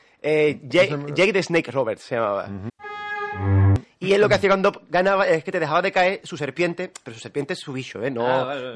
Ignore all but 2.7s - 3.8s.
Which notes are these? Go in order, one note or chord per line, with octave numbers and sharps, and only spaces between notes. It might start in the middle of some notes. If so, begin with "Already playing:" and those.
G#4
G2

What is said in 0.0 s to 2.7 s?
Eh, Jake. Jake the Snake Roberts se llamaba.